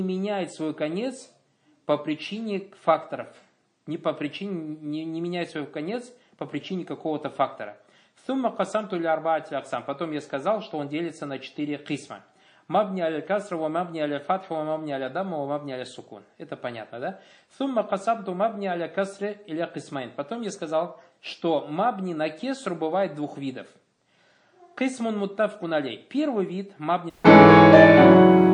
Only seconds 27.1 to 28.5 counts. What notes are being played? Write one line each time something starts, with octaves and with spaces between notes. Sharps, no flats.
G#2 E3 G#3 C#4 A4
C#5
D5
C#3 F#3 C#4 E4 F#5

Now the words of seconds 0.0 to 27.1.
меняет свой конец по причине факторов. Не, по причине, не, не меняет свой конец по причине какого-то фактора. ثم قسمته إلى أربعة أقسام. Потом я сказал, что он делится на четыре кисма. مبني على كسرة, ومبني على فتحة, ومبني على ضمة, ومبني على سكون. Это понятно, да? ثم قسمت المبني على الكسر إلى قسمين. Потом я сказал, что مبني на кесру бывает двух видов. قسم متفق عليه. Первый вид مبني